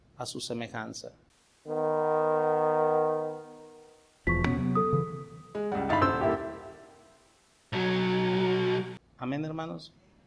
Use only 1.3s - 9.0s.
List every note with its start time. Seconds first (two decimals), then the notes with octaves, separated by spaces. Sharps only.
1.68 D#3 B3
4.27 E1 E2 F3 C#6 B6
4.46 B2 B3 C#4
4.57 C3 F#3 B3
4.75 A4 D#6
4.93 C#3 E3
5.55 G#3
5.72 C#2 G3 F#5
5.89 G1 D#4 E4 F5 B5 A6
6.02 D#1 C5 E6
6.21 A#3 E4 G4
7.73 B1 F#3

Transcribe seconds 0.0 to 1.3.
a su semejanza.